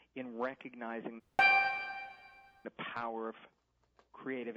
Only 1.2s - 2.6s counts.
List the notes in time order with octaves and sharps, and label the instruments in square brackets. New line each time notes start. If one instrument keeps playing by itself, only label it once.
[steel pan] G5